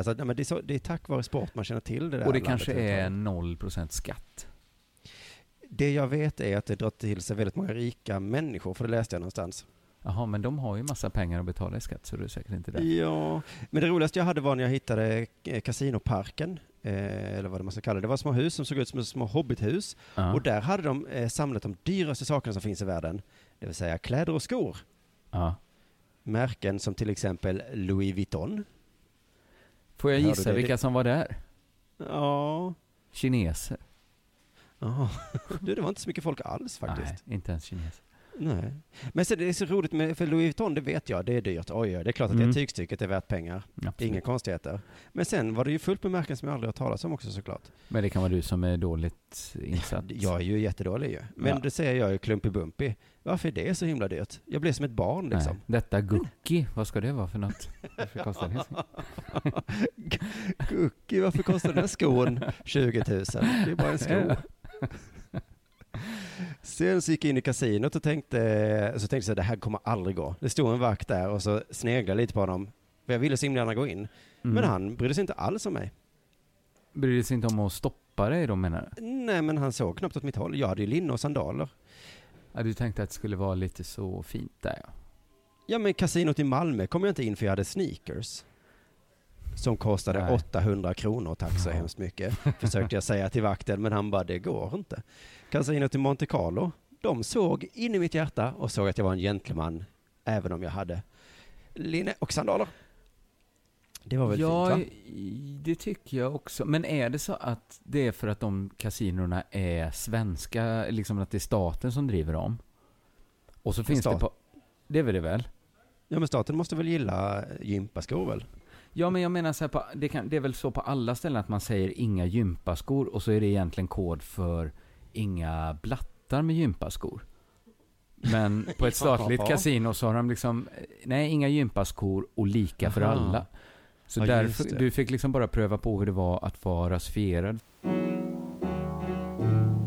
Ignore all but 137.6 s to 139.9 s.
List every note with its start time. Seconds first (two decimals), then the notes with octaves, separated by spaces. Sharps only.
137.84 G#2 E3 F#3 B3 D#4 G#4
138.61 D#2 D#3 F#3 G#3
139.00 F#3
139.39 D#2 A2 D#3 F#3